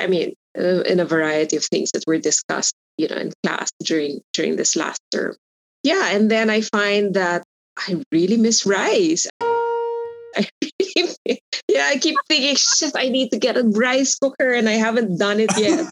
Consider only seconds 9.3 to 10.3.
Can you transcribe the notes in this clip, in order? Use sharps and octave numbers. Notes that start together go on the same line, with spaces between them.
A#4